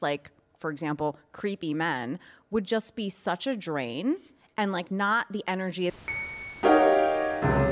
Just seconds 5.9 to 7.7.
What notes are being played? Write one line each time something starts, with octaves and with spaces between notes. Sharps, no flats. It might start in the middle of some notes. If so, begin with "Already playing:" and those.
C#7
D#4 G4 A#4 C#5 F5 F#5
C#2 F#2 C3